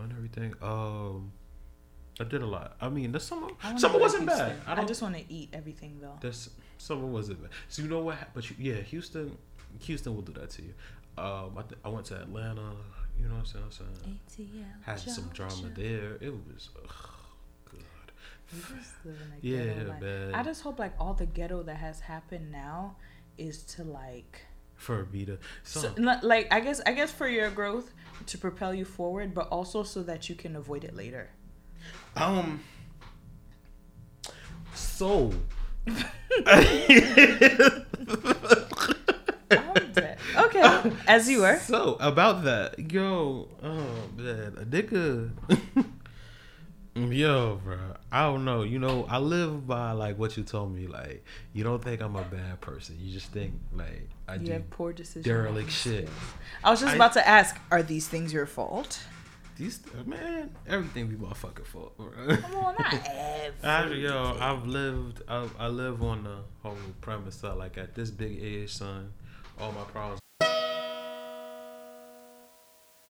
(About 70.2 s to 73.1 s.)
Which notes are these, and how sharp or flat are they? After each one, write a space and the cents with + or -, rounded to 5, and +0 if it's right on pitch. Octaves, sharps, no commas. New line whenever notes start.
B3 -25 D#5 +40